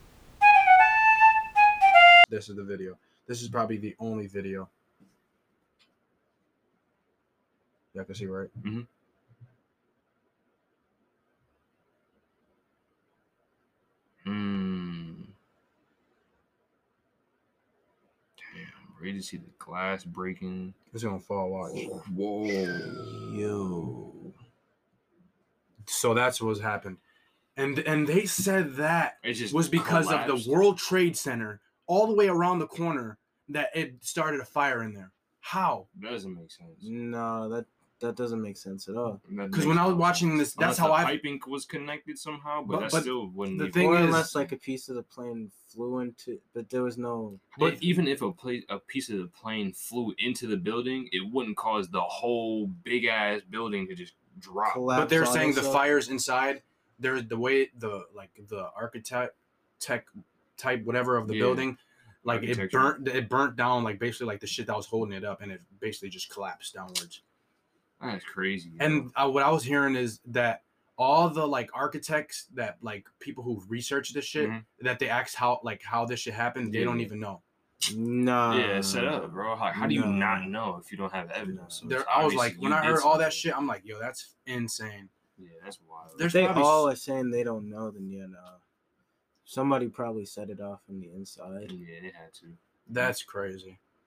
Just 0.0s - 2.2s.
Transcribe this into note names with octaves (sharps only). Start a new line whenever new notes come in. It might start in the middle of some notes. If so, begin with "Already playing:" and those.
G#5
G5
F#5
A5
G#5
G5
F5